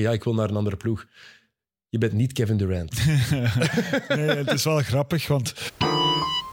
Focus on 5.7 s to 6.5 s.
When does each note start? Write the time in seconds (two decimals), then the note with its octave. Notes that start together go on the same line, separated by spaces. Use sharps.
5.82 D3 D#3 F3 B5
6.22 C6